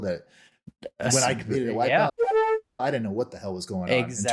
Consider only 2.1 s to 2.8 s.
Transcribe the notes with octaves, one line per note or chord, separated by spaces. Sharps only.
A#4
G5
A4